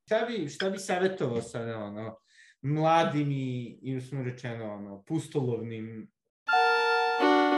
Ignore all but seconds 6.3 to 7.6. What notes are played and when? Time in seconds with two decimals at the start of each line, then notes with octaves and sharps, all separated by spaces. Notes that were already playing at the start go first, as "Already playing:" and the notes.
6.49 A#4 F#5 A5 F6
7.19 D4 F#4